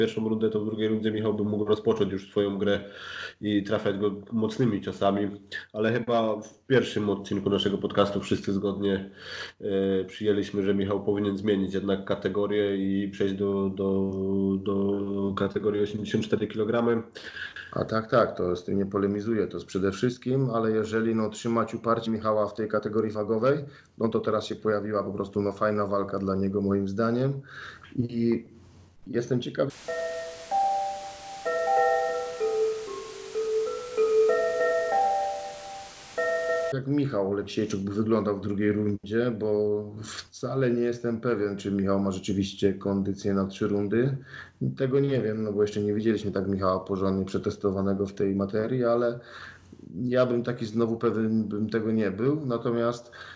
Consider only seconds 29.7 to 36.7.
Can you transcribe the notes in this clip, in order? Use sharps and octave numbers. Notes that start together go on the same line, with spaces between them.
B4 E5
D5 G5
B4 E5
G5
B4 E5
B4
A4
G4
A4
B4
A4
B4 E5
B4 E5
D5 G5
B4 E5
B4 E5